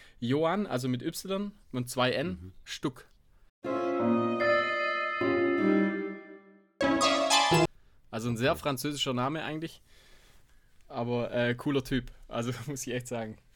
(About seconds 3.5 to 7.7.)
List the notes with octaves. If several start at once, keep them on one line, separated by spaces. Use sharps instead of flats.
C#4 F4 C5 E5
A#2 D#5
D5 E6 A6 C7
C#4 F4 G4
G3 D#4 E4
C#4 E4 C#5
D5 E5 F5 C#6 D#6
G#5 A5 B5 C6 D6 A6
E3 F4 E7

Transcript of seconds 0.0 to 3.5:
Johann, also mit Y und zwei N, Mhm. Stuck.